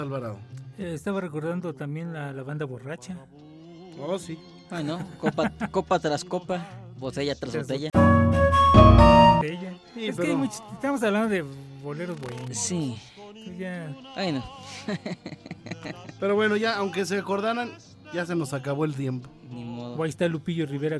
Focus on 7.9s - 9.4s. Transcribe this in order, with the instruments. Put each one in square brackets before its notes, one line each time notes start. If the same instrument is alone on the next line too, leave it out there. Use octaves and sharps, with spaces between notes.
[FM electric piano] F#2 A#2 D#3 [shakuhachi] C#5
[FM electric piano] E2 [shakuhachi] C#5
[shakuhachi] C#6
[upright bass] A#1 F#2 [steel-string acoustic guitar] A#2 E4 D#5
[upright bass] E3 [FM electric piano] D5 [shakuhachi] A#5